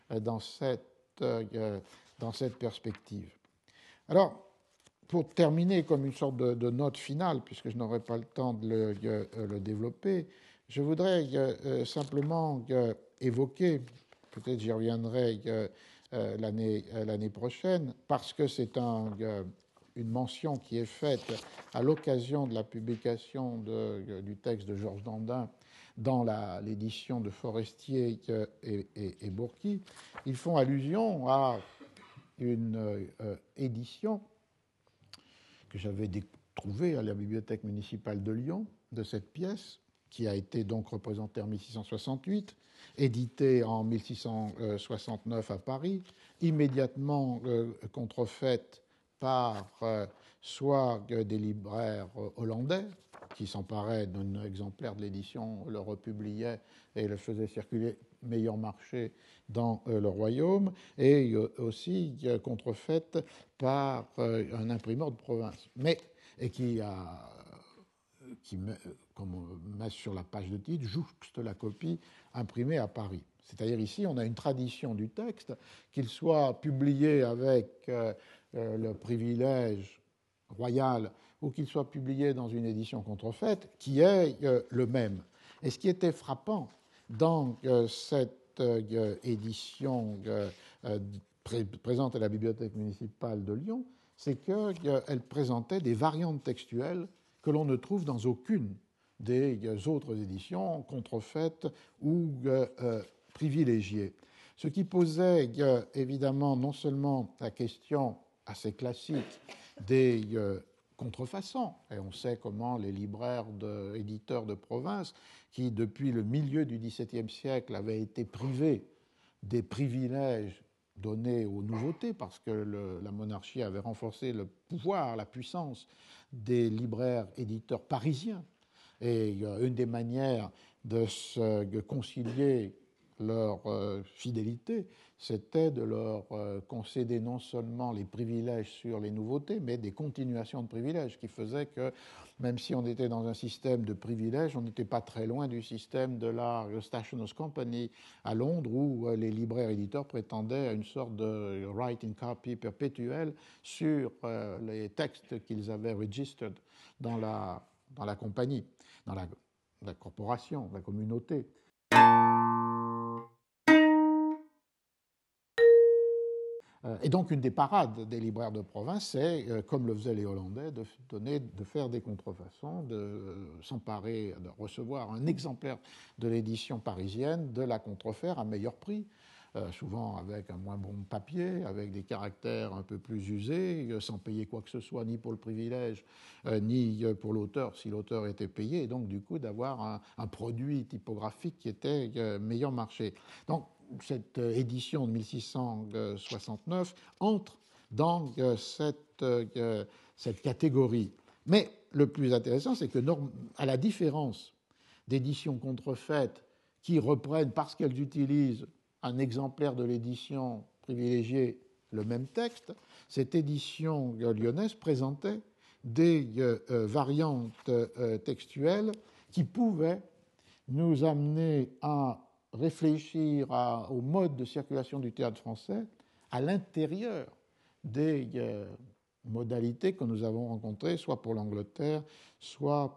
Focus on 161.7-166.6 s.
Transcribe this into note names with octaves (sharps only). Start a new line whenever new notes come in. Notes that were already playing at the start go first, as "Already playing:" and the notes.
A#2 A5
D#4
A#4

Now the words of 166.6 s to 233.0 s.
Euh, et donc, une des parades des libraires de province, c'est, euh, comme le faisaient les Hollandais, de, donner, de faire des contrefaçons, de s'emparer, de recevoir un exemplaire de l'édition parisienne, de la contrefaire à meilleur prix. Euh, souvent avec un moins bon papier, avec des caractères un peu plus usés, sans payer quoi que ce soit, ni pour le privilège, ni pour l'auteur, si l'auteur était payé, et donc du coup d'avoir un, produit typographique qui était meilleur marché. Donc cette euh, édition de 1669 entre dans euh, cette, euh, cette catégorie. Mais le plus intéressant, c'est que, à la différence d'éditions contrefaites qui reprennent, parce qu'elles utilisent un exemplaire de l'édition privilégiée, le même texte, cette édition lyonnaise présentait des variantes textuelles qui pouvaient nous amener à réfléchir au mode de circulation du théâtre français à l'intérieur des euh, modalités que nous avons rencontrées, soit pour l'Angleterre, soit